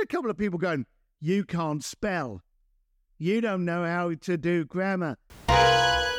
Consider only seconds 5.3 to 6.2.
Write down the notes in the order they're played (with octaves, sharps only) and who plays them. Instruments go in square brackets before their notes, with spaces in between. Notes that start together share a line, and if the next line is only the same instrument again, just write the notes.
[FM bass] C2 [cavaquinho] F4 G#4 [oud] A#4 [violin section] B4 F#6 G#6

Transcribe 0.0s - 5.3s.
a couple of people going, you can't spell. You don't know how to do grammar.